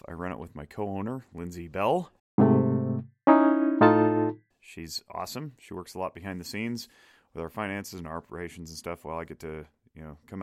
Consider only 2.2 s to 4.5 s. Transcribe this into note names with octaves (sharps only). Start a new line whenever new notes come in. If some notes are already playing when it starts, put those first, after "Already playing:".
G#2 C3 A3
C#4 D#4 E4
A2 D#4 F4 A4 A5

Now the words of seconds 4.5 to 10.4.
She's awesome. She works a lot behind the scenes with our finances and our operations and stuff while I get to, you know, come